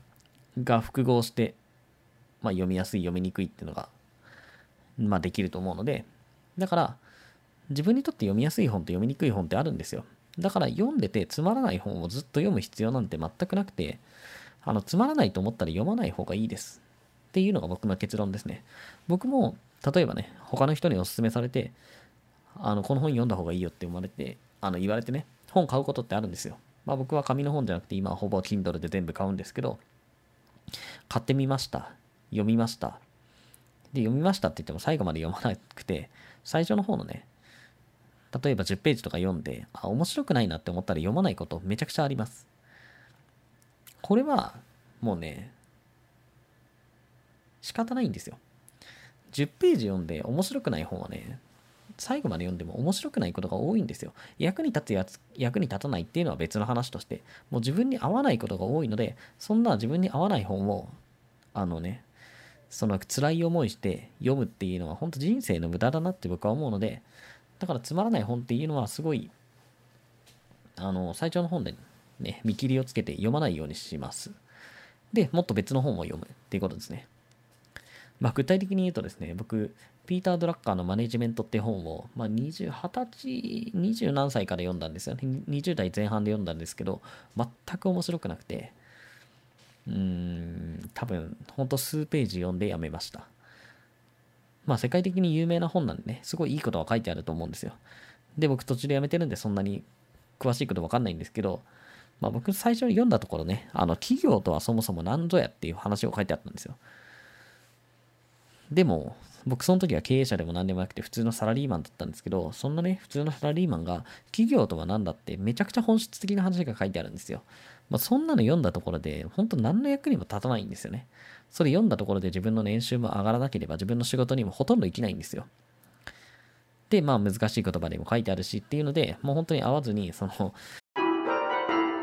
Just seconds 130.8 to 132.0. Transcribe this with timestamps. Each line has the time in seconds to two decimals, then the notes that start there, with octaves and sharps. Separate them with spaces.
130.96 E4 F#4 G4 G#5 B5
131.25 A4 A#4 C5 D5 G5 A#5
131.50 C5 F#5 B5
131.69 E4 G4 A4 F5 A#5 B5